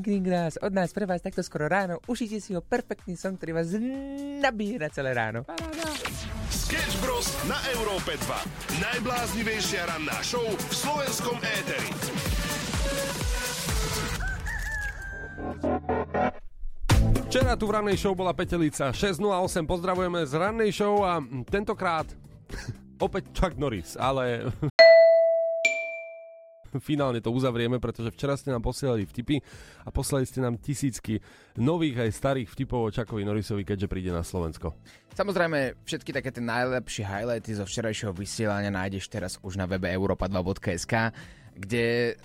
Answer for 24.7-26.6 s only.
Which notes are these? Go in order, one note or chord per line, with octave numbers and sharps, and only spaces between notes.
E5
D7